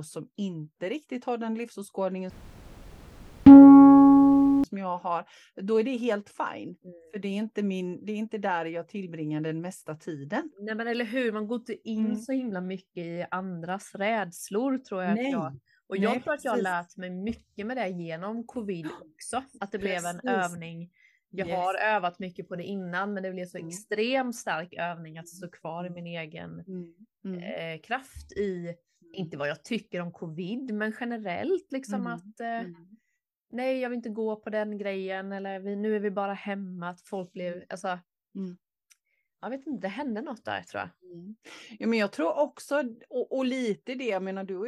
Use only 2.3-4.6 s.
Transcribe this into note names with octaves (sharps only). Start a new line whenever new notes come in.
C#4